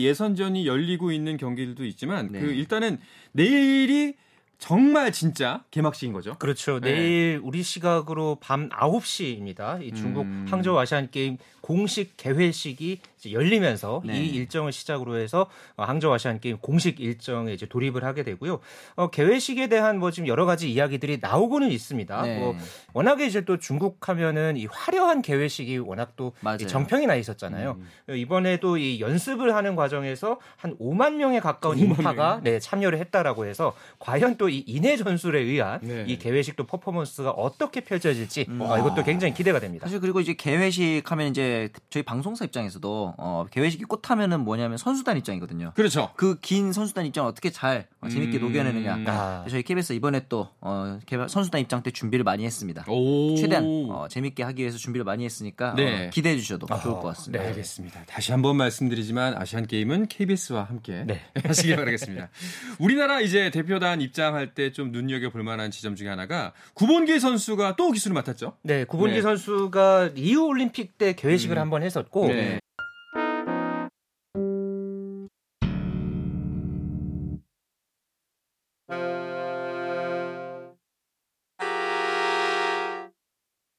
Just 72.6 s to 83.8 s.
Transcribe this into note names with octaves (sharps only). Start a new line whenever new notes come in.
F6
B3 D#4 E4 A4
F3 B3 C#4 D#4
G3
F1 D2 G#2 F#3
C3 F3
F#3 F4 G4 G#4 A#4